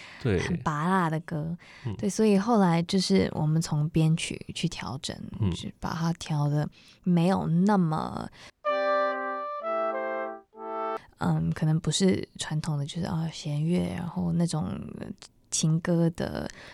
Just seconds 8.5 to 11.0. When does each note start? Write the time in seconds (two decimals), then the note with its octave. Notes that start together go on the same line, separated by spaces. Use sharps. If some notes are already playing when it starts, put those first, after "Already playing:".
8.66 C4 G4 D5
9.14 D5
9.61 A3 E4 G4 E5
9.93 C5
10.55 A3 E4 G4 A4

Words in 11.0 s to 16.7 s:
嗯，可能不是传统的，就是啊弦乐，然后那种情歌的。